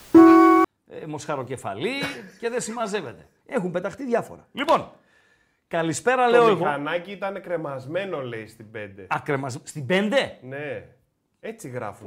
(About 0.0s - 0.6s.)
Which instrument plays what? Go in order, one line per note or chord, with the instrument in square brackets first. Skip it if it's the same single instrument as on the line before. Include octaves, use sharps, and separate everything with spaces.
[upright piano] E4 [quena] F#4